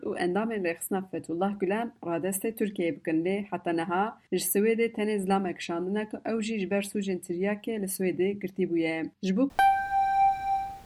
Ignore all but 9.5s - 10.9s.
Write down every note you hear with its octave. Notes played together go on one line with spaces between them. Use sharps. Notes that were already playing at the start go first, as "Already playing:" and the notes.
G5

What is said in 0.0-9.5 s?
û endamên rêxistina Fethullah Gulen radestê Tirkiyeyê bikin lê heta niha ji Swêdê tenê zilamek şandine ku ew jî ji ber sûcên tiryakê li Swêdê girtîbûye. Ji bo